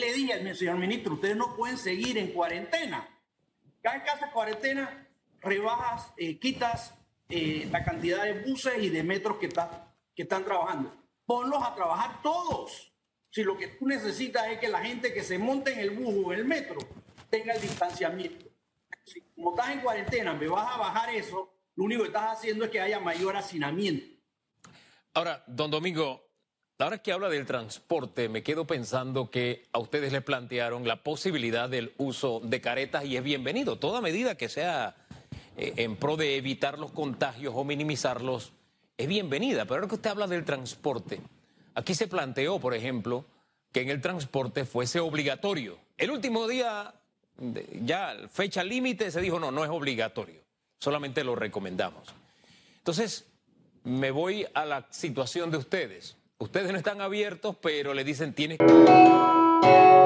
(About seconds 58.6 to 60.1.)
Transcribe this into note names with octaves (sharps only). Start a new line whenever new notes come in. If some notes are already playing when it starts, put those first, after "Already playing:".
Already playing: E2 C#3 E3
D#4
F#4
E4
F#2 C#3 F#3 F#4